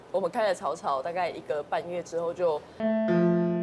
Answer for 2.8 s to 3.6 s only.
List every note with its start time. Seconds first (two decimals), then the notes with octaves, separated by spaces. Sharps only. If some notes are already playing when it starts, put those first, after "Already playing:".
Already playing: A3
3.08 F3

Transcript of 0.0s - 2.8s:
我们开了草草，大概一个半月之后就。